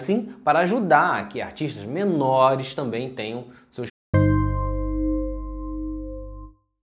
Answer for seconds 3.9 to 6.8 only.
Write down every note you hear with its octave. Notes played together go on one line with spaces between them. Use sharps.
G1 D#4 C5 C6